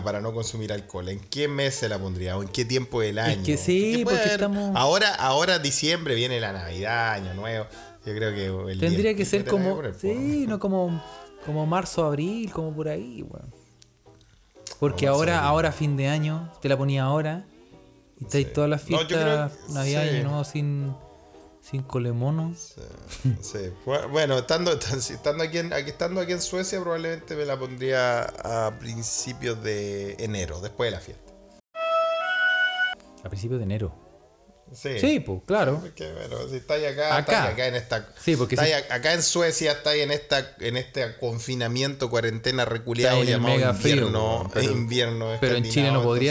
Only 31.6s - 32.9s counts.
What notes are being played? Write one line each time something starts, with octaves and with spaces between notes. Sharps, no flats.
E5
F#5